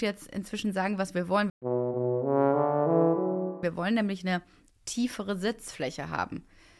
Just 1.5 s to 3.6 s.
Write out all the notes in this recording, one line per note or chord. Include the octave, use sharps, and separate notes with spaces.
B2
B2
C#3
D3
E3
F#3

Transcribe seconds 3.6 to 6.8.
Wir wollen nämlich eine tiefere Sitzfläche haben.